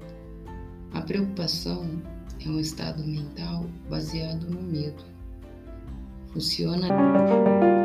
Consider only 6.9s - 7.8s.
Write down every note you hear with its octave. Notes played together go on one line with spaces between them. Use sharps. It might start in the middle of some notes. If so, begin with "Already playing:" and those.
Already playing: C#3 G3 G4
C#4
G3
A#3
G3
F4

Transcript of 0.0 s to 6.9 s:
A preocupação é um estado mental baseado no medo. Funciona